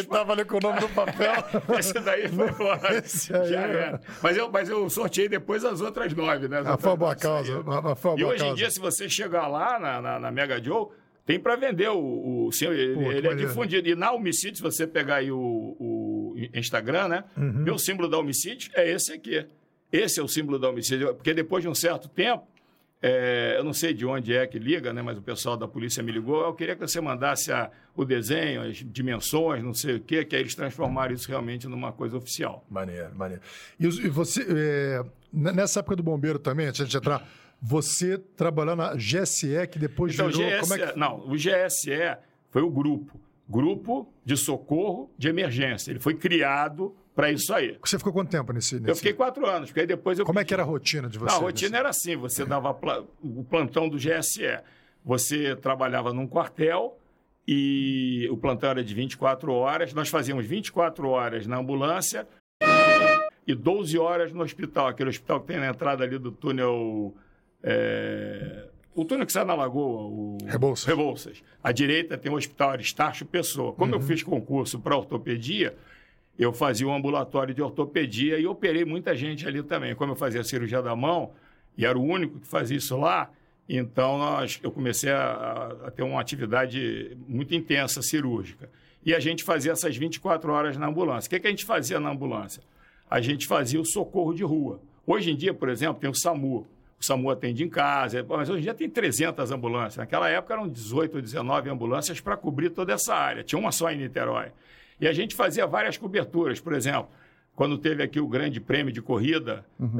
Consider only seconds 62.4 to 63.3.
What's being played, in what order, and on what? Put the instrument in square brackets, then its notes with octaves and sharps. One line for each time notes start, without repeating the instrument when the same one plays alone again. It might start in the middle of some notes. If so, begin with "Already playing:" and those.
[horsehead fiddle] D#5